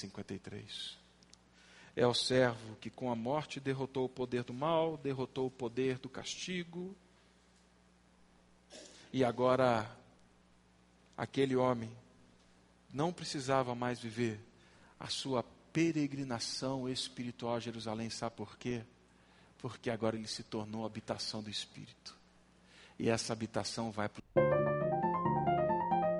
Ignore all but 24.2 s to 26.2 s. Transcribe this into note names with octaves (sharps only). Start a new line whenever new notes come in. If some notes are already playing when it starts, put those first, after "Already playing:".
D2 C5
D5
D2
D5
F3 D#5
G5
F3 A5
C6
D2 A#5
G5
F3 F5
D#5
F3 A5
A#5
F3 G5
D#5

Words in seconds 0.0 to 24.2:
53. É o servo que com a morte derrotou o poder do mal, derrotou o poder do castigo, e agora aquele homem não precisava mais viver a sua peregrinação espiritual a Jerusalém. Sabe por quê? Porque agora ele se tornou habitação do Espírito. E essa habitação vai para